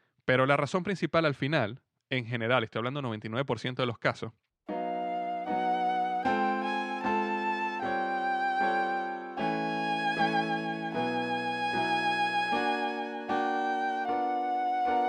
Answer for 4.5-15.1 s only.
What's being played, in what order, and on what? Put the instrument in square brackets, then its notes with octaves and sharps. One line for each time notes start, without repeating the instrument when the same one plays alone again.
[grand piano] F#3 B3 D#4 [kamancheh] F5
[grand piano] F#3 B3 D#4 [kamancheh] F#5
[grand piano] G#3 C4 F4 A4 [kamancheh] G5
[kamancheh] G#5
[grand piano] G#3 C4 F4 A4 [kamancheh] A5
[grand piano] G3 C4 F4 A4 C#5 [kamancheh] G5
[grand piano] G3 C4 F4 A4 C#5
[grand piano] E3 A3 C#4 [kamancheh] G#5
[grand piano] E3 A3 C#4
[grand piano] B2 F#3 B3 E4 [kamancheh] G#5
[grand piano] B2 F#3 B3 E4
A#3 D4 F#4
[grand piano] A#3 D4 F#4 [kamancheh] G5
[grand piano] B3 D4 F4 A#4 [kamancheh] F#5
[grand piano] B3 D4 F4 A#4